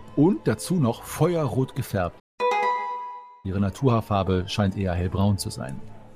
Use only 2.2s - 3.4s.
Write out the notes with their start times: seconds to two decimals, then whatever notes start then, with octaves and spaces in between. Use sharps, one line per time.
2.40 B4
2.51 G#4
2.63 B5